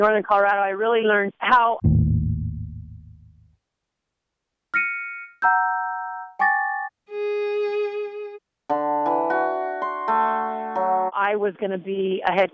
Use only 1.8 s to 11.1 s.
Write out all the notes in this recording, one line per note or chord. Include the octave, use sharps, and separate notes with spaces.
G#1 D#2 A2
F6 A#6 C#7 D#7
F#5 A#5 E6 G6
G5 G#5 C#6 D6 A6 A#6
G#4
D3
E3
F#4
C6
A3
F#3